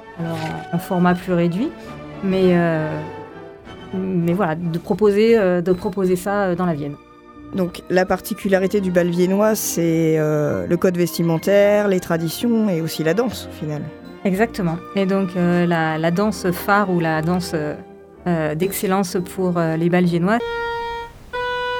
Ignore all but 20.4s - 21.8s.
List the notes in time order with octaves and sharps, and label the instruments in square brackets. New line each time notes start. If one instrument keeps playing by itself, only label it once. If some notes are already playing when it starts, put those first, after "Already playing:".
Already playing: [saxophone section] A#4
B4